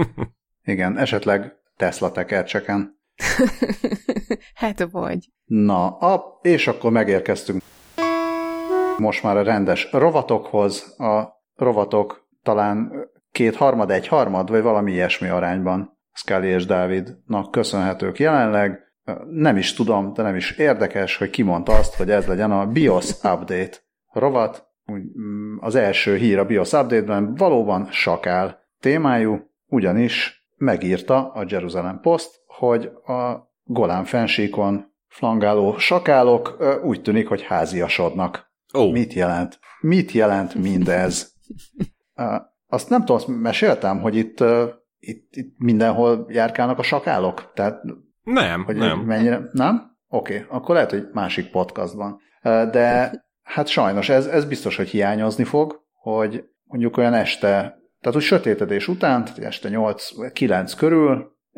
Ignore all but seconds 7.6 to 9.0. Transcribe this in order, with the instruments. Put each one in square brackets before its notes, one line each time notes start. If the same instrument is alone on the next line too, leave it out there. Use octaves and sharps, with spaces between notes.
[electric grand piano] E4 C#6
[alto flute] F#4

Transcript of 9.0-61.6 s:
most már a rendes rovatokhoz. A rovatok talán két harmad, egy harmad, vagy valami ilyesmi arányban Scully és Dávidnak köszönhetők jelenleg. Nem is tudom, de nem is érdekes, hogy kimondta azt, hogy ez legyen a BIOS Update rovat. Mm, az első hír a BIOS Update-ben valóban sakál témájú, ugyanis megírta a Jerusalem Post, hogy a Golán fensíkon flangáló sakálok úgy tűnik, hogy háziasodnak. Oh. Mit jelent? Mit jelent mindez? Azt nem tudom, azt meséltem, hogy itt itt, itt mindenhol járkálnak a sakálok? Tehát, nem, hogy nem. Mennyire, nem? Oké, okay, akkor lehet, hogy másik podcastban. De hát sajnos ez, ez biztos, hogy hiányozni fog, hogy mondjuk olyan este, tehát hogy sötétedés után, este 8-9 körül